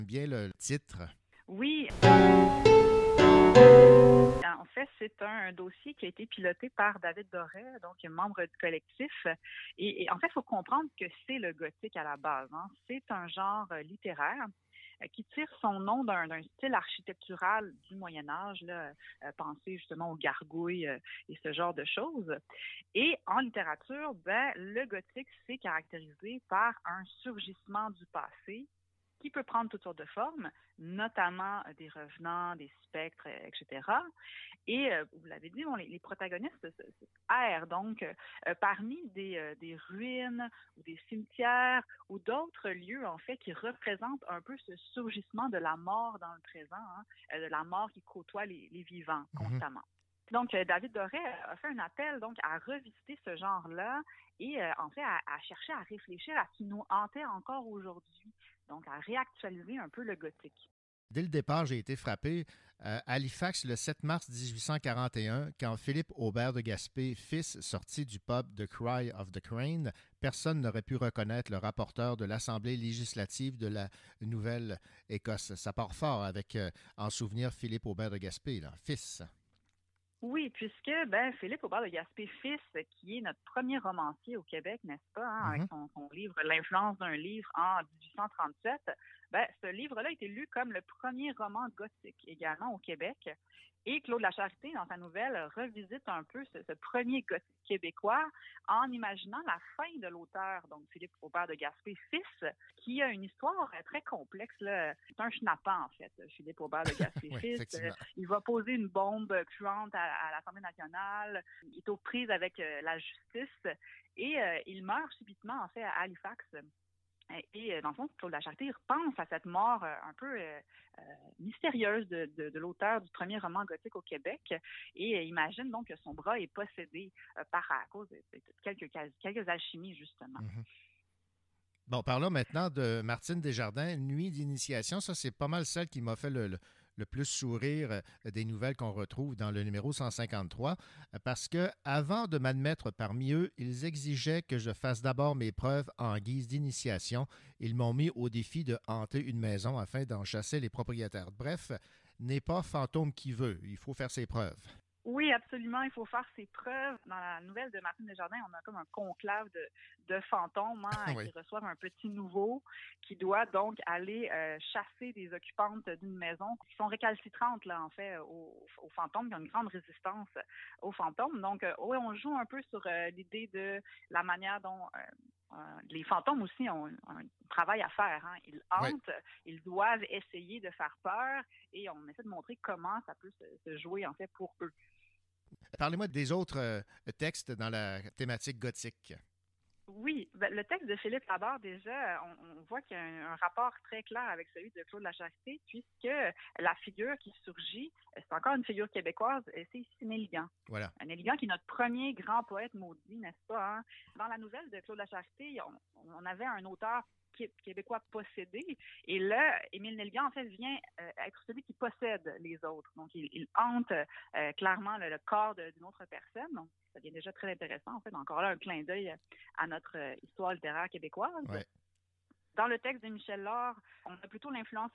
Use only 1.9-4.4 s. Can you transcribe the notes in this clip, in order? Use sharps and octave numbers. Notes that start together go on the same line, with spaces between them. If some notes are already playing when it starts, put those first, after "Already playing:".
F#3 G3 C#4
A4
F#2 F#3 D4
C3 B3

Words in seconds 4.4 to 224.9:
en fait, c'est un dossier qui a été piloté par David Doré, donc membre du collectif. Et, en fait, il faut comprendre que c'est le gothique à la base. hein. C'est un genre euh, littéraire euh, qui tire son nom d'un style architectural du Moyen Âge, là, euh, pensé justement aux gargouilles euh, et ce genre de choses. Et en littérature, ben, le gothique s'est caractérisé par un surgissement du passé qui peut prendre toutes sortes de formes, notamment euh, des revenants, des spectres, euh, etc. Et euh, vous l'avez dit, bon, les, les protagonistes errent donc euh, euh, parmi des, euh, des ruines ou des cimetières ou d'autres lieux en fait qui représentent un peu ce surgissement de la mort dans le présent, hein, euh, de la mort qui côtoie les, les vivants constamment. Donc, euh, David Doré a fait un appel donc à revisiter ce genre-là et euh, en fait à, chercher à réfléchir à ce qui nous hantait encore aujourd'hui, donc à réactualiser un peu le gothique. Dès le départ, j'ai été frappé euh, Halifax le 7 mars 1841, quand Philippe Aubert de Gaspé, fils sorti du pub The Cry of the Crane, personne n'aurait pu reconnaître le rapporteur de l'Assemblée législative de la Nouvelle-Écosse. Ça part fort avec, euh, en souvenir, Philippe Aubert de Gaspé, fils. Oui, puisque ben, Philippe Aubert de Gaspé, fils, qui est notre premier romancier au Québec, n'est-ce pas, hein, avec Mhm. son, son livre L'influence d'un livre en 1837, ben, ce livre-là a été lu comme le premier roman gothique également au Québec. Et Claude Lacharité, dans sa nouvelle, revisite un peu ce, ce premier gothique québécois en imaginant la fin de l'auteur, donc Philippe Aubert de Gaspé, fils, qui a une histoire très complexe. C'est un schnappant, en fait, Philippe Aubert de Gaspé, Oui, fils. Il va poser une bombe puante à, à l'Assemblée nationale. Il est aux prises avec euh, la justice et euh, il meurt subitement, en fait, à Halifax. Et euh, dans le fond, Claude Lacharité il repense à cette mort euh, un peu euh, mystérieuse de, l'auteur du premier roman gothique au Québec et imagine donc que son bras est possédé par à cause de, quelques, alchimies, justement. Bon, parlons maintenant de Martine Desjardins, Nuit d'initiation. Ça, c'est pas mal celle qui m'a fait le- le plus sourire euh, des nouvelles qu'on retrouve dans le numéro 153, euh, parce que avant de m'admettre parmi eux, ils exigeaient que je fasse d'abord mes preuves en guise d'initiation. Ils m'ont mis au défi de hanter une maison afin d'en chasser les propriétaires. Bref, n'est pas fantôme qui veut, il faut faire ses preuves. Oui, absolument. Il faut faire ses preuves. Dans la nouvelle de Martine Desjardins, on a comme un conclave de, de fantômes hein, Oui. qui reçoivent un petit nouveau qui doit donc aller euh, chasser des occupantes d'une maison qui sont récalcitrantes, là, en fait, aux, aux fantômes, qui ont une grande résistance aux fantômes. Donc, euh, oui, on joue un peu sur euh, l'idée de la manière dont euh, les fantômes aussi ont un travail à faire. Hein. Ils Oui. hantent, ils doivent essayer de faire peur et on essaie de montrer comment ça peut se, se jouer, en fait, pour eux. Parlez-moi des autres euh, textes dans la thématique gothique. Oui, ben, le texte de Philippe Labarre, déjà, on, on voit qu'il y a un, un rapport très clair avec celui de Claude Lacharité, puisque la figure qui surgit, c'est encore une figure québécoise, et c'est ici Néligan. Voilà. Un Néligan qui est notre premier grand poète maudit, n'est-ce pas? hein? Dans la nouvelle de Claude Lacharité, on, on avait un auteur qué- québécois possédé, et là, Émile Néligan, en fait, vient euh, être celui qui possède les autres. Donc, il, il hante euh, clairement le, le corps d'une autre personne. Donc, ça devient déjà très intéressant, en fait. Encore là, un clin d'œil à notre euh, histoire littéraire québécoise. Ouais. Dans le texte de Michel Laure, on a plutôt l'influence